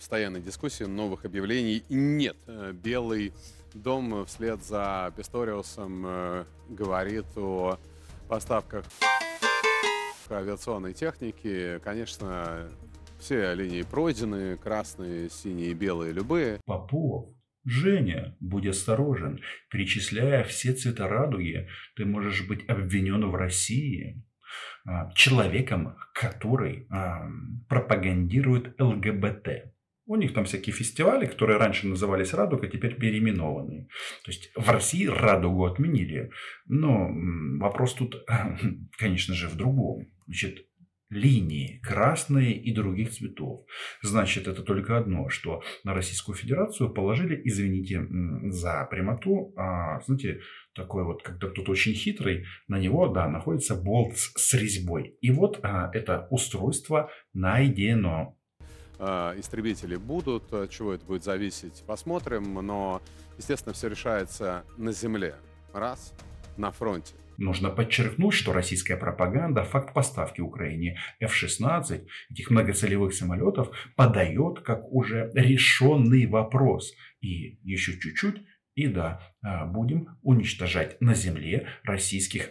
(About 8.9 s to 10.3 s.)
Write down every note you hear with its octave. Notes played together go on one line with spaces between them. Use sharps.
C5 G5 A#5 D6
E4
G#4 A#4 C5 D5
A4 B4 C5 D5
G#4 A#5 B5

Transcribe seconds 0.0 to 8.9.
постоянные дискуссии, новых объявлений нет. Э, Белый дом вслед за Писториусом э, говорит о поставках